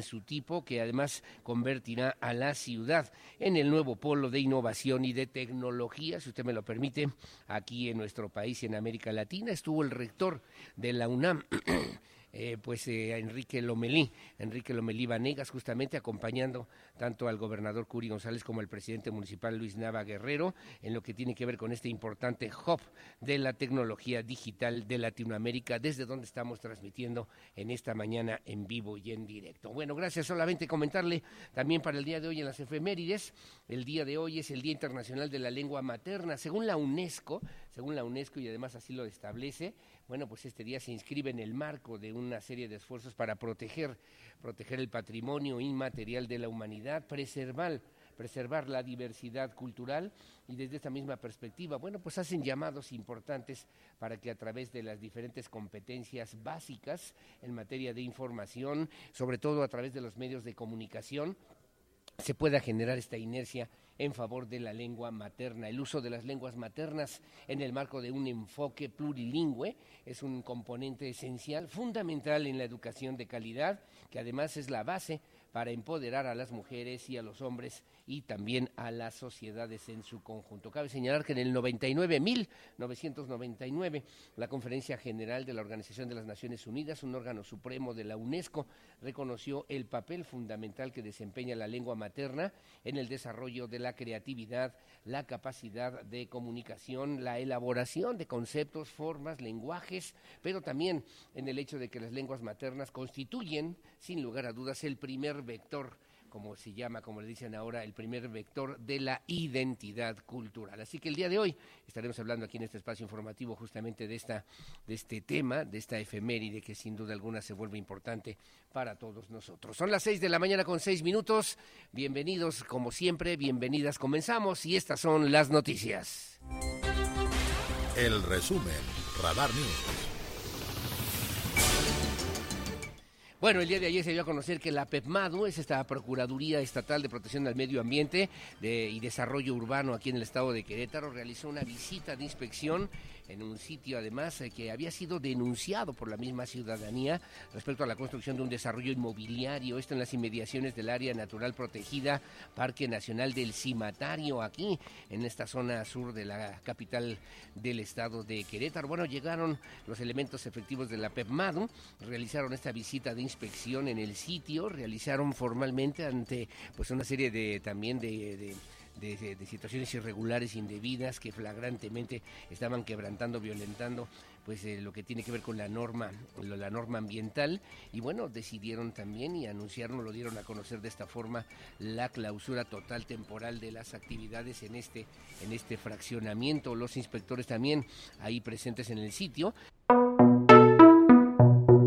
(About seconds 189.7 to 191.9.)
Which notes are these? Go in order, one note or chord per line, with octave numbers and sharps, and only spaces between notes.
B3
B2
B2 A4
E4
B3
B2
B2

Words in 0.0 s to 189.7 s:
su tipo que además convertirá a la ciudad en el nuevo polo de innovación y de tecnología, si usted me lo permite, aquí en nuestro país y en América Latina. Estuvo el rector de la UNAM. Eh, pues eh, Enrique Lomelí, Enrique Lomelí Vanegas, justamente acompañando tanto al gobernador Curi González como al presidente municipal Luis Nava Guerrero en lo que tiene que ver con este importante hub de la tecnología digital de Latinoamérica, desde donde estamos transmitiendo en esta mañana en vivo y en directo. Bueno, gracias. Solamente comentarle también para el día de hoy en las efemérides, el día de hoy es el Día Internacional de la Lengua Materna. Según la UNESCO, según la UNESCO y además así lo establece, bueno, pues este día se inscribe en el marco de una serie de esfuerzos para proteger, proteger el patrimonio inmaterial de la humanidad, preservar preservar la diversidad cultural y desde esta misma perspectiva, bueno, pues hacen llamados importantes para que a través de las diferentes competencias básicas en materia de información, sobre todo a través de los medios de comunicación, se pueda generar esta inercia en favor de la lengua materna. El uso de las lenguas maternas en el marco de un enfoque plurilingüe es un componente esencial, fundamental en la educación de calidad, que además es la base para empoderar a las mujeres y a los hombres y también a las sociedades en su conjunto. Cabe señalar que en el 99, 1999, la Conferencia General de la Organización de las Naciones Unidas, un órgano supremo de la UNESCO, reconoció el papel fundamental que desempeña la lengua materna en el desarrollo de la creatividad, la capacidad de comunicación, la elaboración de conceptos, formas, lenguajes, pero también en el hecho de que las lenguas maternas constituyen, sin lugar a dudas, el primer vector como se llama, como le dicen ahora, el primer vector de la identidad cultural. Así que el día de hoy estaremos hablando aquí en este espacio informativo justamente de esta, de este tema, de esta efeméride que sin duda alguna se vuelve importante para todos nosotros. Son las seis de la mañana con seis minutos. Bienvenidos, como siempre, bienvenidas. Comenzamos y estas son las noticias. El resumen, Radar News. Bueno, el día de ayer se dio a conocer que la PEPMADU es esta Procuraduría Estatal de Protección del Medio Ambiente y Desarrollo Urbano aquí en el estado de Querétaro, realizó una visita de inspección en un sitio además eh, que había sido denunciado por la misma ciudadanía respecto a la construcción de un desarrollo inmobiliario, esto en las inmediaciones del área natural protegida Parque Nacional del Cimatario, aquí en esta zona sur de la capital del estado de Querétaro. Bueno, llegaron los elementos efectivos de la PEPMADU, realizaron esta visita de inspección en el sitio, realizaron formalmente ante pues una serie de también de de, situaciones irregulares, indebidas, que flagrantemente estaban quebrantando, violentando pues eh, lo que tiene que ver con la norma, la norma ambiental y bueno, decidieron también y anunciaron, lo dieron a conocer de esta forma la clausura total temporal de las actividades en este en este fraccionamiento. Los inspectores también ahí presentes en el sitio